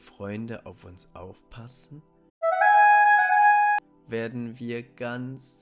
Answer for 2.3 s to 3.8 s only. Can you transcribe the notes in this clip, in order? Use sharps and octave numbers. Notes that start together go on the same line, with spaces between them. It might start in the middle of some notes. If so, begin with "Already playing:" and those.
E5
F#5
G#5
G#5
F#5
G#5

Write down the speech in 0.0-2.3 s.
Freunde auf uns aufpassen,